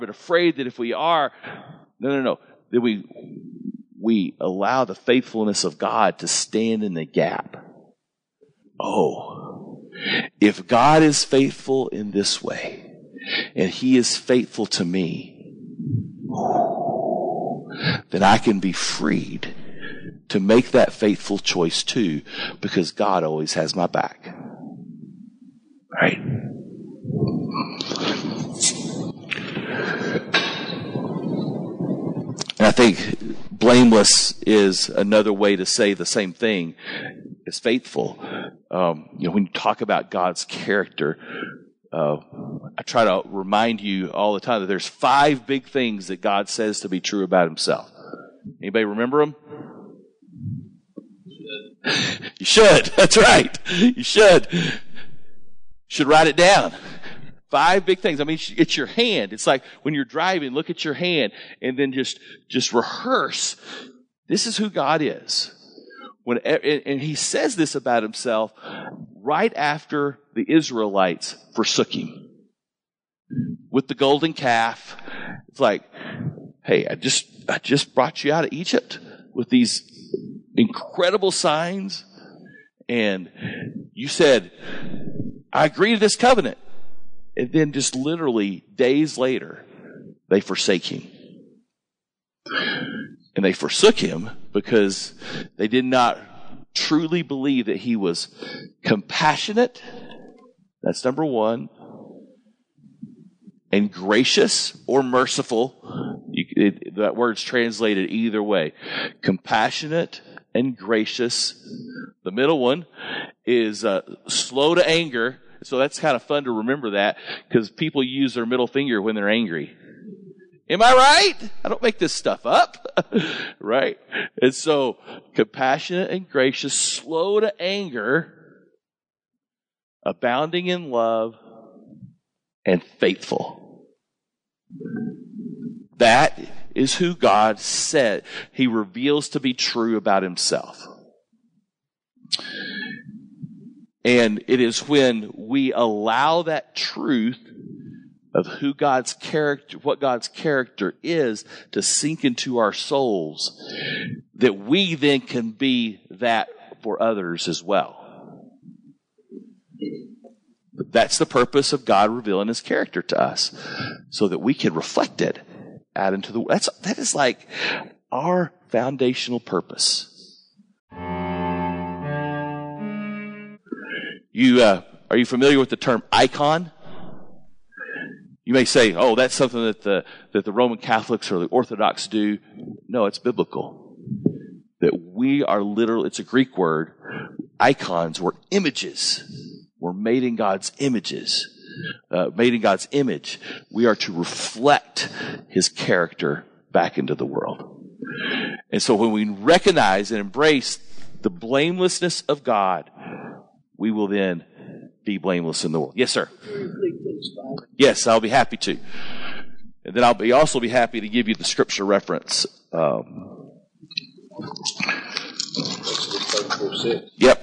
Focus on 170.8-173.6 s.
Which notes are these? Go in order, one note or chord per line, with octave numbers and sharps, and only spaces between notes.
F2 F#3 A4
D3
G#3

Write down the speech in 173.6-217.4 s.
You, uh, are you familiar with the term icon? You may say, oh, that's something that the, that the Roman Catholics or the Orthodox do. No, it's biblical. That we are literally, it's a Greek word. Icons were images. We're made in God's images. Uh, made in God's image. We are to reflect His character back into the world. And so when we recognize and embrace the blamelessness of God, we will then be blameless in the world. Yes, sir. Yes, I'll be happy to. And then I'll be also be happy to give you the scripture reference. Um, Yep,